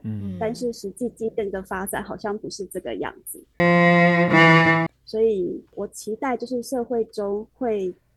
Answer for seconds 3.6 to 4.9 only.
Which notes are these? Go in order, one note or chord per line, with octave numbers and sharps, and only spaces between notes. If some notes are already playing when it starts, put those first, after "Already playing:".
Already playing: F3
E3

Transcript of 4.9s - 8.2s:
所以我期待就是社会中会。